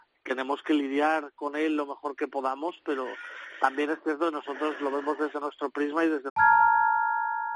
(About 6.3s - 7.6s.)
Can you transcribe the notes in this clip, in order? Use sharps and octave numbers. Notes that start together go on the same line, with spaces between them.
A5 A#5 F6 G#6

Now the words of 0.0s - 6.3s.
tenemos que lidiar con él lo mejor que podamos, pero también es cierto que nosotros lo vemos desde nuestro prisma y desde